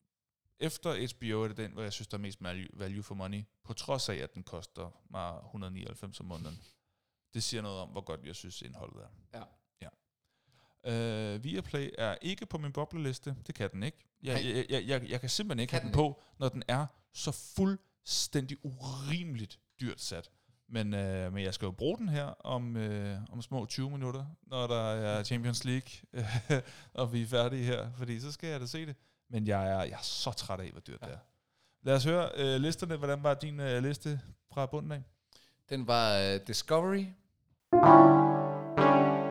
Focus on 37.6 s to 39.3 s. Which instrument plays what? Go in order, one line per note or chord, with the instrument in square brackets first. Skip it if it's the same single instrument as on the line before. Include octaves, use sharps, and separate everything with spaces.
[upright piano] F4
[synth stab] D3 G3 C#4 [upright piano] E4
[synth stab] D3 G3 C#4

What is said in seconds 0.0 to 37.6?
Efter HBO er det den, hvor jeg synes, der er mest value, for money, på trods af, at den koster mig 199 om måneden. Det siger noget om, hvor godt jeg synes, indholdet er. Ja. ja. Uh, Viaplay er ikke på min bobleliste. Det kan den ikke. Jeg, jeg, jeg, jeg, jeg kan simpelthen ikke Kan have den den på, når den er så fuldstændig urimeligt dyrt sat. Men, øh, men jeg skal jo bruge den her om, øh, om små 20 minutter, når der er Champions League, og vi er færdige her, fordi så skal jeg da se det. Men jeg er, jeg er så træt af, hvor dyrt ja. det er. Lad os høre øh, listerne. Hvordan var din øh, liste fra bunden af? Den var øh, Discovery